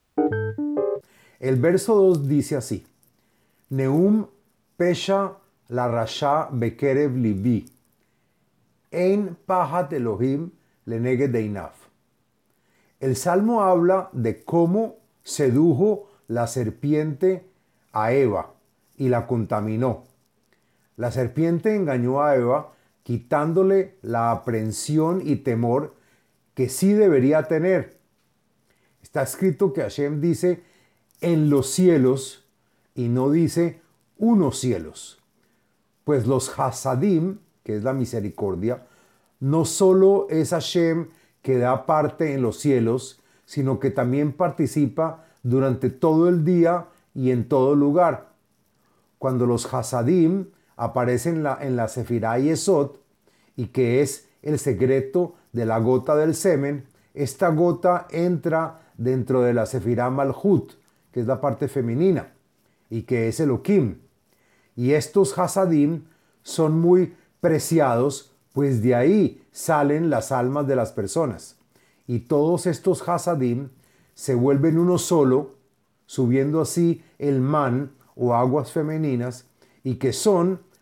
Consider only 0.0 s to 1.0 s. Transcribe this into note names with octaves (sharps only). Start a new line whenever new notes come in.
D4 D#4 G#4 A#4 F#5
G#2 A4 G6
D4
G4 G#4 C5 D5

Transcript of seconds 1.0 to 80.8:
El verso 2 dice así: Neum pesha la rasha bekerev libi, ein pahat Elohim deinaf. El Salmo habla de cómo sedujo la serpiente a Eva y la contaminó. La serpiente engañó a Eva quitándole la aprensión y temor que sí debería tener. Está escrito que Hashem dice en los cielos y no dice unos cielos. Pues los Hasadim, que es la misericordia, no solo es Hashem que da parte en los cielos, sino que también participa durante todo el día y en todo lugar. Cuando los Hasadim aparecen en la, en la Sefirah y y que es el secreto de la gota del semen, esta gota entra dentro de la Sefirah Malhut, que es la parte femenina, y que es el Okim. Y estos Hasadim son muy preciados pues de ahí salen las almas de las personas. Y todos estos hasadim se vuelven uno solo, subiendo así el man o aguas femeninas, y que son